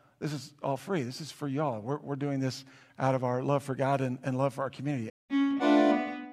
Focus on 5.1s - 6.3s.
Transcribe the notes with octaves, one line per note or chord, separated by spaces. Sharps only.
C#4
A3 D4 F4 B4 D5 F#5
B3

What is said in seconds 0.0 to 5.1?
this is all free. This is for y'all. We're, we're doing this out of our love for God and, and love for our community.